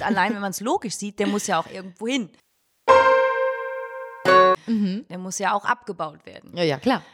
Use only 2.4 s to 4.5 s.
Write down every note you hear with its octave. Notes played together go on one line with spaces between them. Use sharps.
A#4 C5 C6
F#3 C#5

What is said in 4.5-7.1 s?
Mhm. Der muss ja auch abgebaut werden. ja, ja, klar.